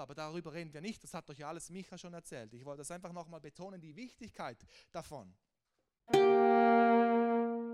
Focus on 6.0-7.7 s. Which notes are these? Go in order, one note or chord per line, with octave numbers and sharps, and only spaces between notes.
A#3 G4